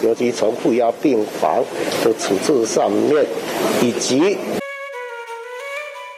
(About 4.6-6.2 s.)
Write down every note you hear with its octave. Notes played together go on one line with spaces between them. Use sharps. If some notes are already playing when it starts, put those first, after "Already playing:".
Already playing: C#5
B4
A#4
A#4
B4
C#5
D5
B5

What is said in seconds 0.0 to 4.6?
尤其从负压病房的处置上面，以及